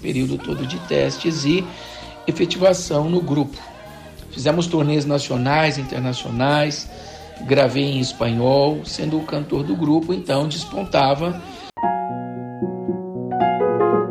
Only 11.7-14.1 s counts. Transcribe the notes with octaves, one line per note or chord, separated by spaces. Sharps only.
A#5
F#3 F5 G#5
B2
B2
F#3
F#3
B2
F#5
F#3 F5 G#5
G#4 B4
A#2
F4 G#4
F#3 G#4